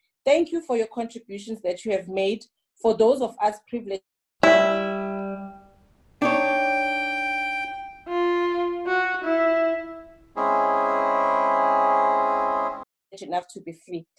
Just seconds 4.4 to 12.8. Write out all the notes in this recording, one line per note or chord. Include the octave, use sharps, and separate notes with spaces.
G3 E4
D4 D#4 C#5 G5
F4
F#4
E4
G#3 C4 C#4 E4 G#4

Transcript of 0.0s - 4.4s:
Thank you for your contributions that you have made for those of us privileged